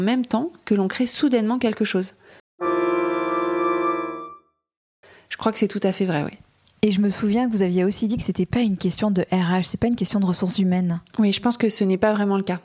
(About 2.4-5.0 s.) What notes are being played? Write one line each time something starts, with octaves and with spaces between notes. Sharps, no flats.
D#2 F3 E4 F4 E5 D6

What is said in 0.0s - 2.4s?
même temps, que l'on crée soudainement quelque chose.